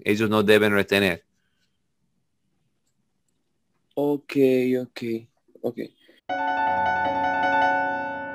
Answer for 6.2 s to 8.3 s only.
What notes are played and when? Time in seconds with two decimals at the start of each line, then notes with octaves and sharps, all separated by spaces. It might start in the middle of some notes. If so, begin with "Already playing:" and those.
6.29 C#4 F#5
6.38 A5
6.47 F#5
6.57 A5
6.67 F#2 F#5
6.76 A5
6.86 F#5
6.95 A5
7.05 C#4 F#5
7.14 A5
7.24 F#5
7.33 A5
7.43 C#4 F#5
7.52 A5
7.61 F#5